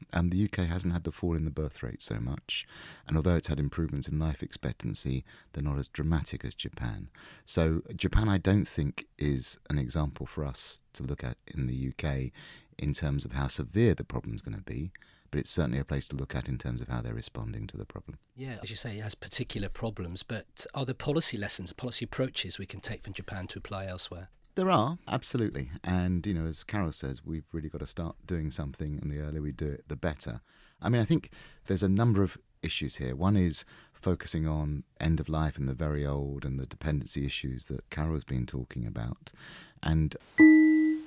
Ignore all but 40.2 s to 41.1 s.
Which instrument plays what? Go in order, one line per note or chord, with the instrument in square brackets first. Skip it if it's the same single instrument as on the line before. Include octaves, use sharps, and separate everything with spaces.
[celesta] D#4 B6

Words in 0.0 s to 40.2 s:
Um, the UK hasn't had the fall in the birth rate so much, and although it's had improvements in life expectancy, they're not as dramatic as Japan. So Japan, I don't think, is an example for us to look at in the UK in terms of how severe the problem is going to be but it's certainly a place to look at in terms of how they're responding to the problem. Yeah, as you say, it has particular problems, but are there policy lessons, policy approaches we can take from Japan to apply elsewhere? There are, absolutely. And, you know, as Carol says, we've really got to start doing something, and the earlier we do it, the better. I mean, I think there's a number of issues here. One is focusing on end of life and the very old and the dependency issues that Carol's been talking about. And